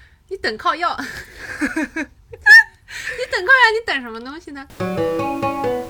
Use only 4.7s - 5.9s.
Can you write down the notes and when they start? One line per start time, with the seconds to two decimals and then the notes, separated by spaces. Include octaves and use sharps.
4.80 F#3
4.97 E3
5.19 C#4
5.42 C#4
5.64 B3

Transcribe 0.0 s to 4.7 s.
你等靠要， 你等靠要，你等什么东西呢？